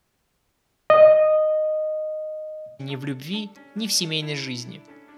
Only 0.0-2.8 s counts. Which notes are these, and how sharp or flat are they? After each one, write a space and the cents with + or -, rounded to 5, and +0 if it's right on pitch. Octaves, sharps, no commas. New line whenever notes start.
D#5 -10